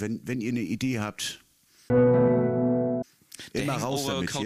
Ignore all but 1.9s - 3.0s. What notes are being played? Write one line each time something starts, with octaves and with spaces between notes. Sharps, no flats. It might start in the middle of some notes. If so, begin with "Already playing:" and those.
Already playing: B2 B3
A3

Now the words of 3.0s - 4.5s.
immer Der raus Hangover, damit hier.